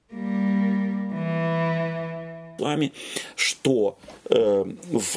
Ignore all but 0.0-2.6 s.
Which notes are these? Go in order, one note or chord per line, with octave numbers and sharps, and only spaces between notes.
G3 A#3
E3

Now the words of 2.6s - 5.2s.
вами, что э, в